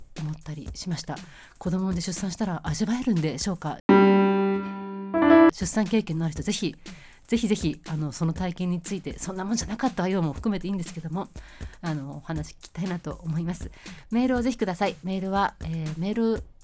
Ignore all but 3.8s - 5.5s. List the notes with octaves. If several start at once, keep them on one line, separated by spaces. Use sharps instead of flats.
G3
E4
D4
E4